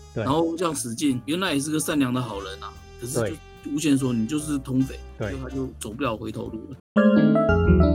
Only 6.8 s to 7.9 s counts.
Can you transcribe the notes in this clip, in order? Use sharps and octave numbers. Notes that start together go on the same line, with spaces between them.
G#3 A3 C5 D5 F6 G#6
D#3 A3 C4 D4 D#4
E5
A#1 F2 G#4 F6
A#1 D#2 E3 F#3
D4 E4 E5